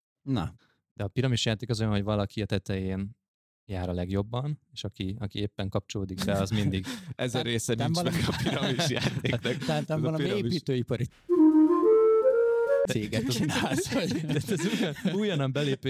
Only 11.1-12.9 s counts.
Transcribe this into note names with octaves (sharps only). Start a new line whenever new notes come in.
F4
D#4
D#4
F4
A4
C5
A#4
C#5